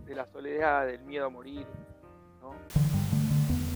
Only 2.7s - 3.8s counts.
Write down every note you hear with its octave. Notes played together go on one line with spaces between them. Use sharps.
D3 E3
G2 G3
D3 A3
D3
E2 B3